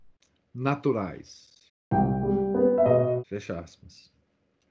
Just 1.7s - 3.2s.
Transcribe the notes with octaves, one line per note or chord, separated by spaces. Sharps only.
C2 G5
G3
B3
E5
B2 D#5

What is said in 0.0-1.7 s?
naturais.